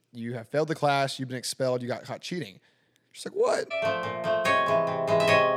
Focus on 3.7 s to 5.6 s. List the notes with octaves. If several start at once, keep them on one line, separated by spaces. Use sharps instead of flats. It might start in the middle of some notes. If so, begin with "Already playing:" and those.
Already playing: D5 E5
F3 A3
A#2
F3 A3
C3 C#5 D#5
E3 G#3
C3
E3 G#3
E5
C3 C#5 D#5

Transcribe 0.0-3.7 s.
You have failed the class, you've been expelled, you got caught cheating. She's like, what?